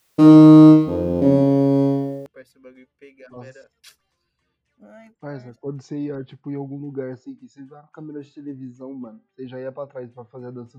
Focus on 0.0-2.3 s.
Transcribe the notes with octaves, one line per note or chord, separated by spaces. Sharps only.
D#3
F2
C#3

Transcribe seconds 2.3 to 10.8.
parça, o bagulho pegava, Nossa. era... Ai, Parça, quando você ia, tipo, em algum lugar assim, que você via uma câmera de televisão, mano, você já ia pra trás pra fazer a dança